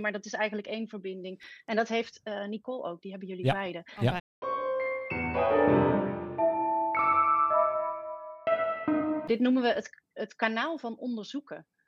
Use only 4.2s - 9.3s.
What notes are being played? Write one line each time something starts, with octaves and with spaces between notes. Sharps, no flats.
C5 C#6
C7
E2 C#7 E7
B4 C#5 E5 G5 G#5 D#6
D4 A4 A#4
F2 C3 G3
E4 E5 A5
D6 E6 C#7
D#5 E5 B5
E5
D#4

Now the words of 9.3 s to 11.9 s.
Dit noemen we het, het kanaal van onderzoeken